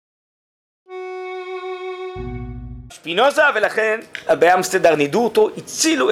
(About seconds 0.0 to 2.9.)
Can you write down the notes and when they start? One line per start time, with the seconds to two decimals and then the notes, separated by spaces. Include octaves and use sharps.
0.88 F#4
2.16 A1 D#2 B2